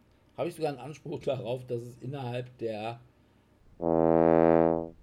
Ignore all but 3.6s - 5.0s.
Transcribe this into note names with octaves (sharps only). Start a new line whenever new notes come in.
E2